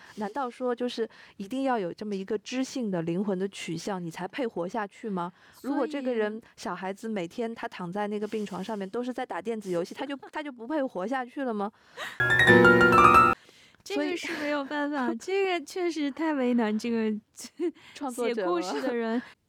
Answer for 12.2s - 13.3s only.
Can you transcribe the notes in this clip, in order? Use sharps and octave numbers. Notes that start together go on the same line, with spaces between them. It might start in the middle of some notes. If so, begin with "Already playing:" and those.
Already playing: B2 F6 G#6
A6
A#6
A#2 F#3 B3 A6
F6
F6
E6
D6
D#6
E6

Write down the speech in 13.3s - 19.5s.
这个是没有办法，这个确实太为难这个写故事的人。